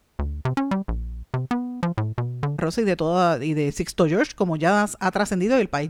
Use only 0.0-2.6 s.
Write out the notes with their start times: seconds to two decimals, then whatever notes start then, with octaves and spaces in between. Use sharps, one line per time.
0.19 D2
0.45 C3
0.57 C#4
0.71 G3
0.88 A#1
1.34 C3
1.51 B3
1.83 F3
1.98 A2
2.18 B2
2.43 D3